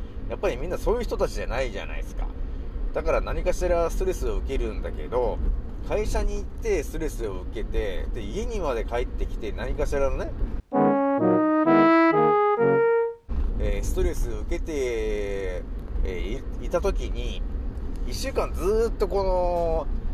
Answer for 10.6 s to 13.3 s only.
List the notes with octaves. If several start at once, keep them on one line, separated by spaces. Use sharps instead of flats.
D#3 G#3 B3 C#4
A#2 F#3 A#3 D#4
D#3 G#3 B3 E4
D#3 A#3 G#4
C#3 F#3 A#3 A#4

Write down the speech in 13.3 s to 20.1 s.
えーストレスを受けて、えーいいた時に、一週間ずっとこの、